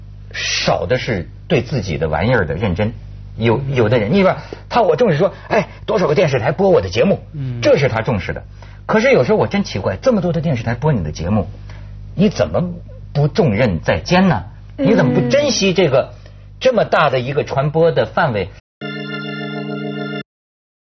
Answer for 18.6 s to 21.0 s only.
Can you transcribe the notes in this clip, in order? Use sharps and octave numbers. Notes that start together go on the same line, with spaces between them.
D3 G#3 F5 F6 A6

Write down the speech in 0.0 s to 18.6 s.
少的是对自己的玩意儿的认真。有有的人，你说他我重视说，哎，多少个电视台播我的节目，这是他重视的。可是有时候我真奇怪，这么多的电视台播你的节目，你怎么不重任在肩呢？你怎么不珍惜这个这么大的一个传播的范围？